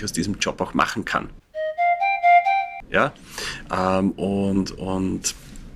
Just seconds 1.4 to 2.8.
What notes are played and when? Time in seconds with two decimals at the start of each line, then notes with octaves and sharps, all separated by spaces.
1.54 D#5
1.77 F5
2.00 G5
2.22 F5
2.45 G5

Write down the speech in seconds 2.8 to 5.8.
Ja? Ähm, und, und